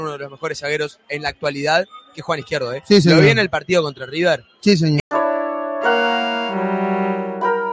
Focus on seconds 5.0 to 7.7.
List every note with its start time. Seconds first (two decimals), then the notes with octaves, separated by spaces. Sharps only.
5.11 D4 E4 C#5
5.83 A#3 A#4 C#5 F5 F#5
6.52 F#3 G3
7.41 A#4 G5 B5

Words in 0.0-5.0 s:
uno de los mejores zagueros en la actualidad, que es Juan Izquierdo. ¿eh? Sí, Lo señor. vi en el partido contra River. Sí, señor.